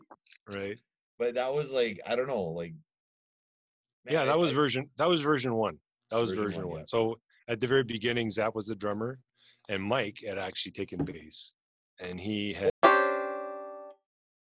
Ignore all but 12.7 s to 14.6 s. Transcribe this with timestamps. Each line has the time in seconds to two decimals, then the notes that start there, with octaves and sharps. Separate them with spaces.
12.83 C#4 D4 G4 C5 C#5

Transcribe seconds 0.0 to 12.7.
right. But that was like I don't know, like man, yeah, I- that was I- version. That was version one. That was Version version, one, one. yeah. So at the very beginning, Zap was the drummer, and Mike had actually taken bass, and he had.